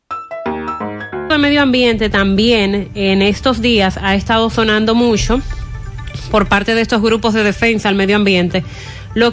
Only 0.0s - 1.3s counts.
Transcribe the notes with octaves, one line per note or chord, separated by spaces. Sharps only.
E6
E5
D#2
E6
G#2
G#6
D2